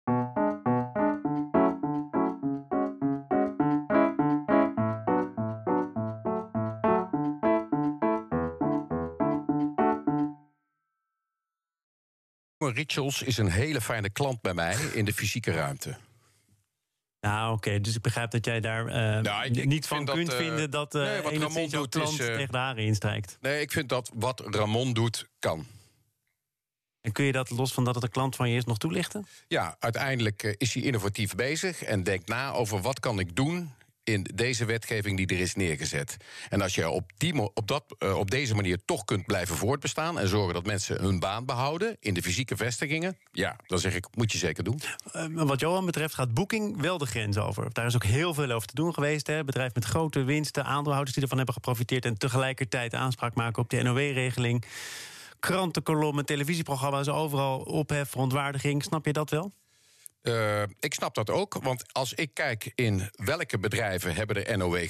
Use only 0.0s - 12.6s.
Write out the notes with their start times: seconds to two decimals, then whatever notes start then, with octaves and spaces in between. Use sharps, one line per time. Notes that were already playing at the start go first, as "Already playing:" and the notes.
0.07 B2
0.36 G#3 D4
0.66 B2
0.95 G#3 D4
1.25 D3
1.54 F#3 A3 C#4 E4
1.83 D3
2.13 F#3 A3 C#4 E4
2.43 C#3
2.71 G#3 C#4 F#4
3.02 C#3
3.31 G#3 C#4 F#4
3.60 D3
3.90 G#3 C#4 E4
4.19 D3
4.48 G#3 C#4 E4
4.77 A2
5.07 F#3 B3 D4 F#4
5.37 A2
5.67 F#3 B3 D4 F#4
5.96 A2
6.25 F#3 A3
6.55 A2
6.84 F#3 A3
7.13 D3
7.43 A3 E4
7.72 D3
8.02 A3 E4
8.32 E2
8.61 D3 A3 E4
8.90 E2
9.20 D3 A3 E4
9.49 D3
9.78 A3 D4 F#4
10.07 D3